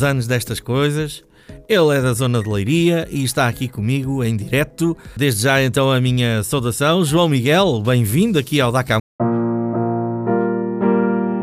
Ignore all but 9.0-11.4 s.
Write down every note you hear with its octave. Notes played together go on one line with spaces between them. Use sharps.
A#2 F3 A#3
A#2 F3 A#3
G3 A#3 F4 A#4
G3 A#3 F4 A#4